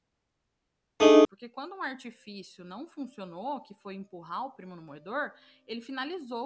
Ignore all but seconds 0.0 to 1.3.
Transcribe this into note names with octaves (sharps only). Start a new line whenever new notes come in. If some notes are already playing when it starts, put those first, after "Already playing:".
A3 D4 D#4 G#4 D#5